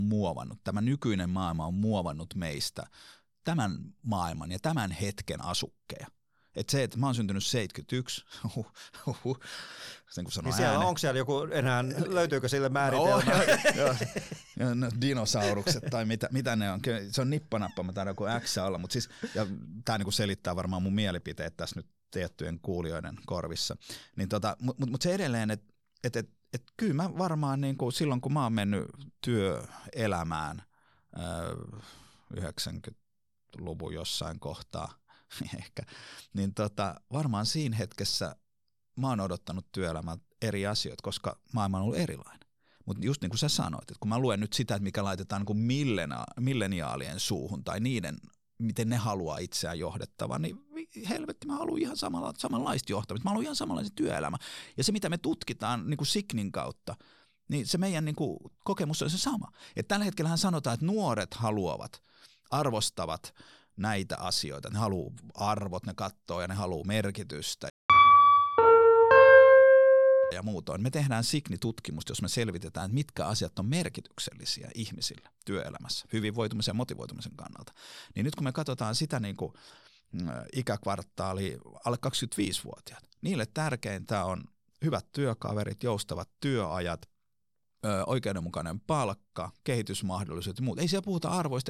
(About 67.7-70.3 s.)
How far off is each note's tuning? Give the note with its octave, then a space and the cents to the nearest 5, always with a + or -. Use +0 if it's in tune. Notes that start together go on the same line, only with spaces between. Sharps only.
D6 -40
A#4 -40
C5 +25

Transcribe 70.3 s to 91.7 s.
ja muutoin. Me tehdään Signi-tutkimusta, jos me selvitetään, että mitkä asiat on merkityksellisiä ihmisille työelämässä, hyvinvoitumisen ja motivoitumisen kannalta. Niin nyt kun me katsotaan sitä niin kuin mm, ikäkvartaali alle 25-vuotiaat, niille tärkeintä on hyvät työkaverit, joustavat työajat, oikeudenmukainen palkka, kehitysmahdollisuudet ja muut. Ei siellä puhuta arvoista